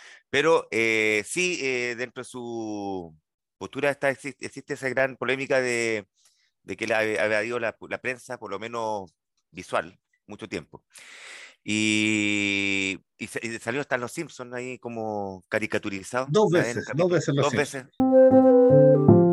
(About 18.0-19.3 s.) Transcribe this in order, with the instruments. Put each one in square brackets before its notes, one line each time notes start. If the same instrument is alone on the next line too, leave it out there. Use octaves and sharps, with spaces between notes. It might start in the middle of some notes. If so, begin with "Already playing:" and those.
Already playing: [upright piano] C4
[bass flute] C5
[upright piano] C4 [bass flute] C5
[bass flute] C5
B4
[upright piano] D3 [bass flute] C5
[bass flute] G4
[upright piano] F3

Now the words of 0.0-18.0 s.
pero eh, sí eh, dentro de su postura está, existe, esa gran polémica de, de que le ha evadido la, la, prensa, por lo menos visual, mucho tiempo. Y, y, salió hasta Los Simpsons ahí como caricaturizado. Dos veces, dos veces Dos veces.